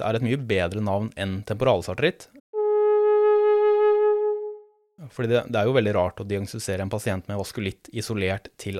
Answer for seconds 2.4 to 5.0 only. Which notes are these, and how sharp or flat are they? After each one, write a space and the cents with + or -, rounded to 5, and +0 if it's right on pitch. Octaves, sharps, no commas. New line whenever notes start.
G#4 +20